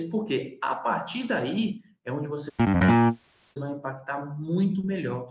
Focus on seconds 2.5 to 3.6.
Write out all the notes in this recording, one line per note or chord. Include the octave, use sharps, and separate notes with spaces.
A#2
G2
F2
F#2
A#2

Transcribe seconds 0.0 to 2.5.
porque a partir daí é onde você